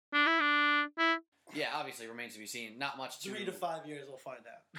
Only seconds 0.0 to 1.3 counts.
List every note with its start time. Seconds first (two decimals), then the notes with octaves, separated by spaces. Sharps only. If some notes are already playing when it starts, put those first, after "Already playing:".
0.13 D4
0.27 E4
0.40 D4
0.98 E4